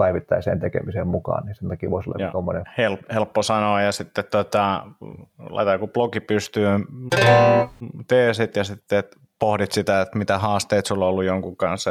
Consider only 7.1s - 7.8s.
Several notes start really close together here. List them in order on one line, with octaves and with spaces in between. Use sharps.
F3 G3 A#2 B3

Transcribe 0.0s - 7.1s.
päivittäiseen tekemiseen mukaan, niin sen takia voisi olla tuommoinen. Help, helppo sanoa, ja sitten tota, laita joku blogi pystyyn,